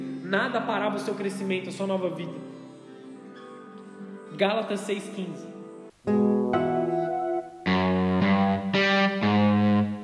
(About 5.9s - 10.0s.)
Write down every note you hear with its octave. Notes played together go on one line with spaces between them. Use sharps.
B2 G#3
E3 F4 E5 F#5
F#2
G2
G3
G#2